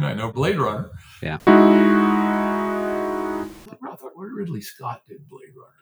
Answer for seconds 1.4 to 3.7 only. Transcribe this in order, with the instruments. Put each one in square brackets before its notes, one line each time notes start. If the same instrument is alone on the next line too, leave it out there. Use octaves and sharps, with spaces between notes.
[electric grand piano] G#3 D#4 E4 F#4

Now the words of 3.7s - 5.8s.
I thought Ridley Scott did Blade Runner.